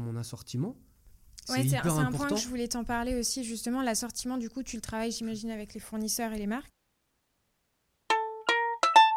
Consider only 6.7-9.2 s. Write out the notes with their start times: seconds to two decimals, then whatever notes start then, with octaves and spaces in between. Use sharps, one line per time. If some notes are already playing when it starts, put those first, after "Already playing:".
8.10 A4
8.49 A#4
8.83 E5
8.96 A5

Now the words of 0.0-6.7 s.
mon assortiment. Ouais, c'est un point que je voulais t'en parler aussi, justement. L'assortiment, du coup, tu le travailles, j'imagine, avec les fournisseurs et les marques